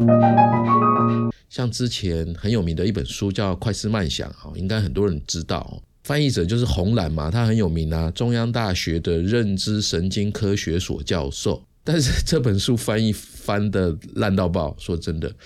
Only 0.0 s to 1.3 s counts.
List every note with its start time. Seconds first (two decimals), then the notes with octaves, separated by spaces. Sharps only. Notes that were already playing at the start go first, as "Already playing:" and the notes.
Already playing: A#2
0.08 G3 D#5
0.23 G5
0.30 G3
0.37 G#5
0.52 A#2 B5
0.67 C#6
0.75 G#3
0.82 D#6
0.96 A#2 D#6